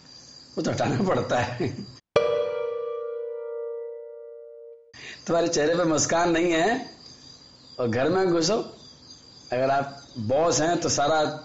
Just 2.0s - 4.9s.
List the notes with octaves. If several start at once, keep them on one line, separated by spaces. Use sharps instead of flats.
A#4 B4 D5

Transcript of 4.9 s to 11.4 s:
तुम्हारे चेहरे पर मुस्कान नहीं है और घर में घुसो। अगर आप बॉस हैं तो सारा